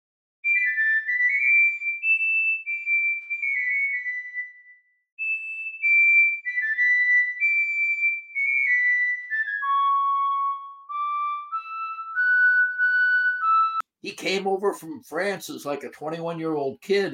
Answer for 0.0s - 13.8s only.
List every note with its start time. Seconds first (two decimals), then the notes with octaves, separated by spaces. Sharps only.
0.44 D7
0.55 B6
0.65 A6
0.75 A6
1.07 B6
1.18 B6
1.29 C#7
1.39 D7
2.02 E7
2.66 D7
3.29 D7
3.42 C#7
3.55 B6
3.69 C#7
3.92 B6
5.19 E7
5.82 D7
6.46 B6
6.61 A6
6.77 B6
7.40 D7
8.35 C#7
8.46 D7
8.56 C#7
8.66 B6
9.30 A6
9.46 G#6
9.62 C#6
10.89 D6
11.52 E6
12.15 F#6
12.78 F#6
13.41 E6